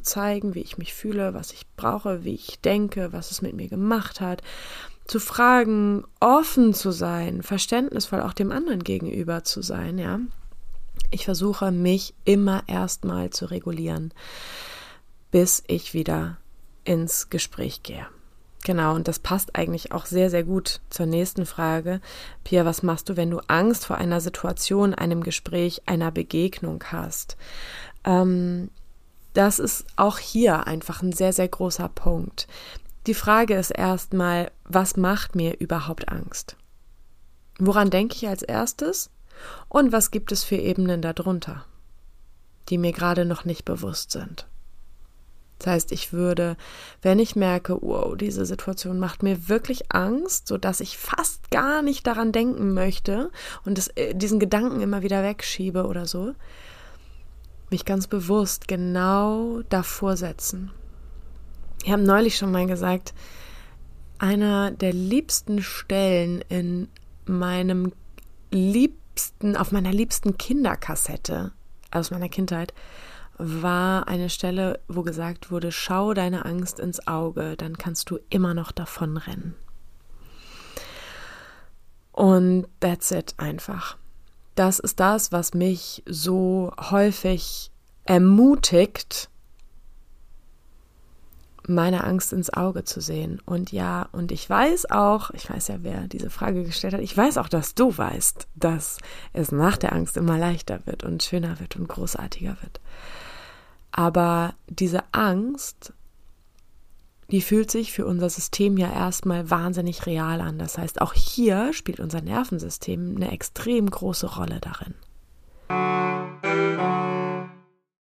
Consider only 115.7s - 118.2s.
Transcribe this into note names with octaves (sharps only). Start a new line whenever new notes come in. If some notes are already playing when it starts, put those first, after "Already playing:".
Already playing: D3 F#3
E3 G3
D3 F#3